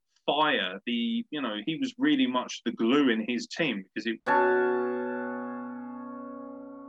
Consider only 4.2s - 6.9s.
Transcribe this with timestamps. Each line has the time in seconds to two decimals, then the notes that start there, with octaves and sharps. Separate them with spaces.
4.26 B2 C#4 G#5 A5